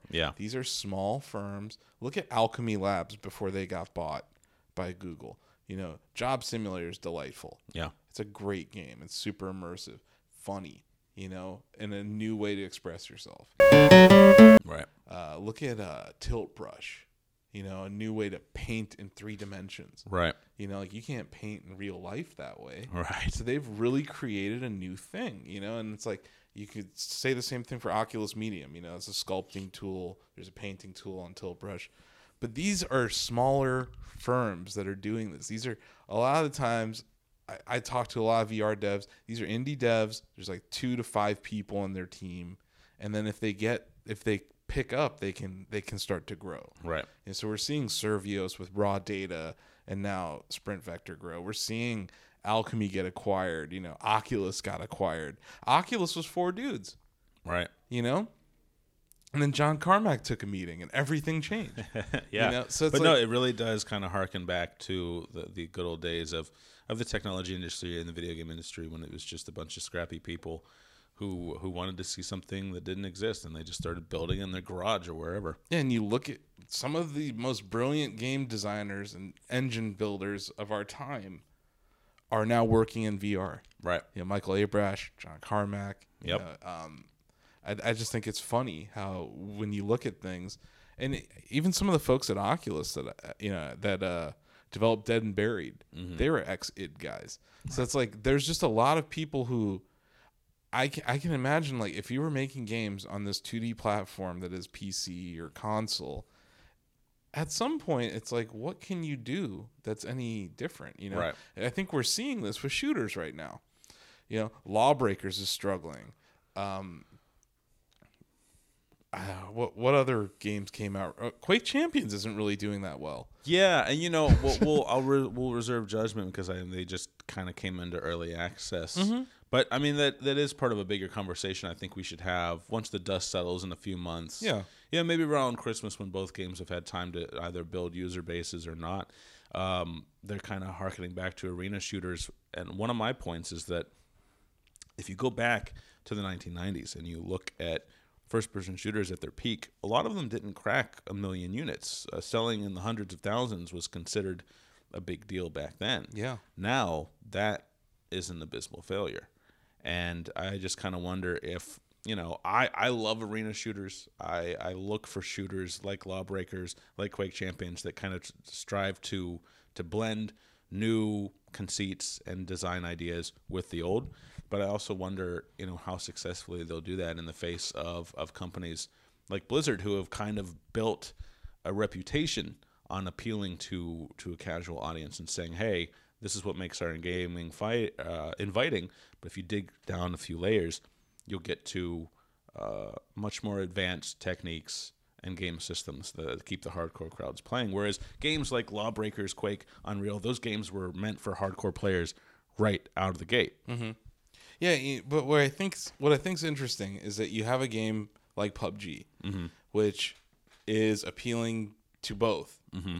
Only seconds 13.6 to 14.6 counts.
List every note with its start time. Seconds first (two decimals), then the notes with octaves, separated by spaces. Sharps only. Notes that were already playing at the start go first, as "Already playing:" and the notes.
Already playing: C#5
13.72 D3
13.91 F#3
14.10 G3 C#5
14.38 A3